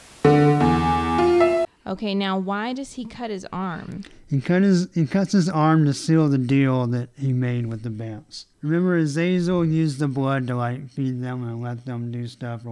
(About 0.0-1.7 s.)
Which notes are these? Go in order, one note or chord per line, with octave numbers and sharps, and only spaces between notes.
D3
E2
F4
E5